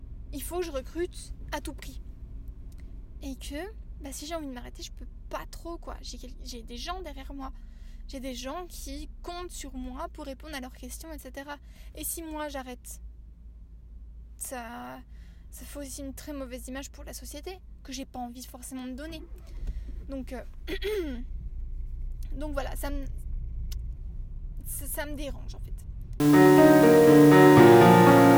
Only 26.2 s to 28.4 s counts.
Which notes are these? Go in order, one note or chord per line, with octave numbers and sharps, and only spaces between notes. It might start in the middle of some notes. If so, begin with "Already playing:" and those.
Already playing: D3
F#3
D#4
A#3
D3
F#3
A#2
F3
C#4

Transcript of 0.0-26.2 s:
il faut que je recrute à tout prix. Et que, bah, si j'ai envie de m'arrêter, je peux pas trop, quoi. J'ai des gens derrière moi. J'ai des gens qui comptent sur moi pour répondre à leurs questions, etc. Et si moi j'arrête, ça ça fait aussi une très mauvaise image pour la société que j'ai pas envie forcément de donner. Donc, euh, donc voilà, ça me, ça, me dérange en fait.